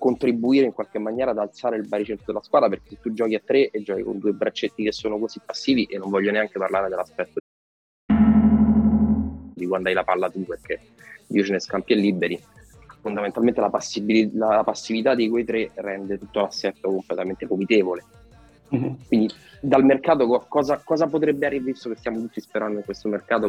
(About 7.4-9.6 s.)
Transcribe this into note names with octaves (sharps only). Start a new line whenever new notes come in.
D#2 G#3 A3 C4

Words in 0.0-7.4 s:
contribuire in qualche maniera ad alzare il baricentro della squadra perché tu giochi a tre e giochi con due braccetti che sono così passivi e non voglio neanche parlare dell'aspetto